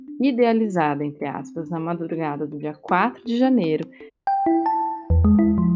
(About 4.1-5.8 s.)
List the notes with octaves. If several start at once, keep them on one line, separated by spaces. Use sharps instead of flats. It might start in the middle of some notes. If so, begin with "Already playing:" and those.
G5
E4
A5
E2
G#3
E4
F3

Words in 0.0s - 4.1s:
idealizada, entre aspas, na madrugada do dia 4 de janeiro,